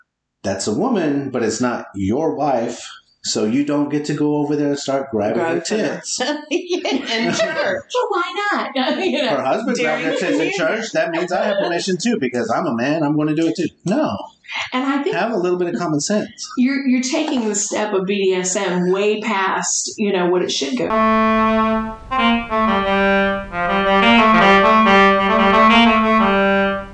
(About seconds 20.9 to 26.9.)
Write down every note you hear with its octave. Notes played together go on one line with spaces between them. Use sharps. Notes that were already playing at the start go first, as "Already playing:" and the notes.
Already playing: A3
C4
A#3
A3
G3
G3
F3
G3
G3
A#3
A3
F3
G3
A3
G3
G3
A3
G3
A3
A#3
A3
A3
G3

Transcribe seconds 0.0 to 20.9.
that's a woman, but it's not your wife. So you don't get to go over there and start grabbing her Groping her. tits. in church. Well, why not? you Her know, husband grabbing her tits in church. That means I have permission too because I'm a man. I'm going to do it too. No, and I think have a little bit of common sense. you're you're taking the step of BDSM way past you know what it should go.